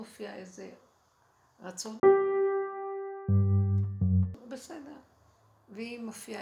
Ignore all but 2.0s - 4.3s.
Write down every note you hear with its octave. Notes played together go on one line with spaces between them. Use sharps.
G4
G2
F#2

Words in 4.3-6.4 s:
הוא בסדר. ואם מופיע